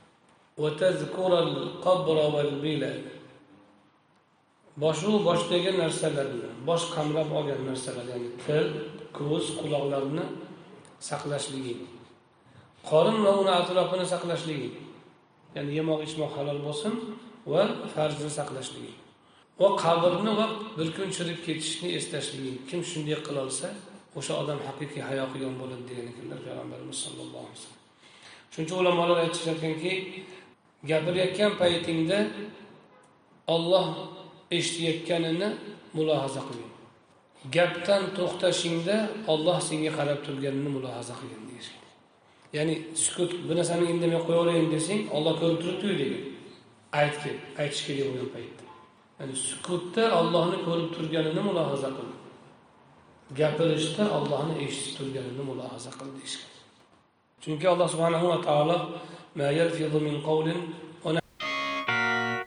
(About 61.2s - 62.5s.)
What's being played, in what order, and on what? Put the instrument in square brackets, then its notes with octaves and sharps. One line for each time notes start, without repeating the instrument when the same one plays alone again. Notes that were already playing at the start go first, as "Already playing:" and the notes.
[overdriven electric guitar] C#4 D#5 [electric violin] C#6 C7
[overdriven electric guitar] A#2 [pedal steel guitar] F#4 A#4 F5 [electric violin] B6